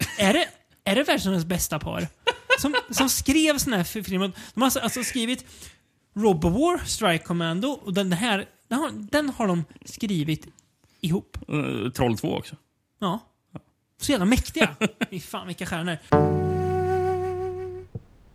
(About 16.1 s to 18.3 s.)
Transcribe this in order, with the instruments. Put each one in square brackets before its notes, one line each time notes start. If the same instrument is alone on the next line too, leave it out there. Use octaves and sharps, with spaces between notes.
[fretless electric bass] F#2 D#3 G#3 [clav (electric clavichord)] D3 [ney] F#4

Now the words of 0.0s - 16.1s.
Är det, är det världens bästa par? Som, som skrev såna här filmer. De har alltså, alltså skrivit Robowar, Strike Commando och den här den har, den har de skrivit ihop. Eh, Troll 2 också. Ja. Så jävla mäktiga. Fy fan vilka stjärnor.